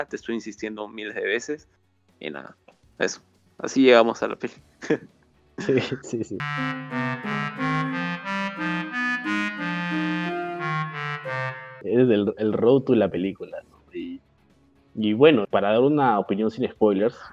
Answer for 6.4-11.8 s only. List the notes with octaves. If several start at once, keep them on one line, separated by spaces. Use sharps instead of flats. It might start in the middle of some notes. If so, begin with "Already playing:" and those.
Already playing: D3
C4
C3 B3
D3 G#3
D#3 C4
F3
G3
F3 D#4
B3
G#3 D#4
F3 D4
D#4
F4
D#3
D3
C3 C5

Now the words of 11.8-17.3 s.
Es el, el road to la película. ¿no? Y, y bueno, para dar una opinión sin spoilers,